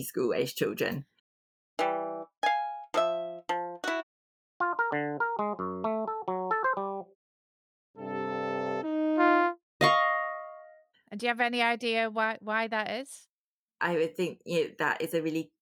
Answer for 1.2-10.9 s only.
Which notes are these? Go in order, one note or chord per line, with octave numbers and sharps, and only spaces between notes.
E3 G3
F5 G#5
F3 A4 E5
F3
E4 F#4
F4
A#4
D3
A#4
G#3
F#2
A3
A4
F#3
A4
C5
G3
G2 C3 A4
D#4
F4
D#5 F5 C#6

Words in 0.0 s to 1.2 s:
school age children.